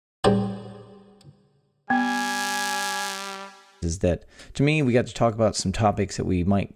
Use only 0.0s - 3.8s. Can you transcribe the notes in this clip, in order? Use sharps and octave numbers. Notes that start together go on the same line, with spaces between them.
G2 C4 D4 G#4 C5 A#5
G3 B3 G#5